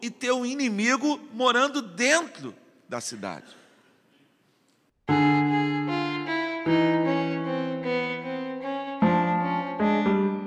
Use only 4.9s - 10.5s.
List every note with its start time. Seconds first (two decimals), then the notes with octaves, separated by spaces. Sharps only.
5.09 D3 G#4
5.48 G#4
5.88 F4
6.27 E4
6.66 E3 D#4
7.05 C#4
7.45 C4
7.83 B3
8.23 C4
8.62 C#4
9.01 F3 D4
9.41 C#4
9.80 G#3 D4
10.06 G3